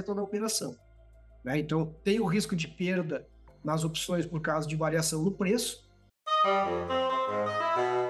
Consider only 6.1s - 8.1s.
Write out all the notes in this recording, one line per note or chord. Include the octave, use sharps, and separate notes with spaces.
D#5
G3
F2
C4
C4
G#2
D#5
E4
B2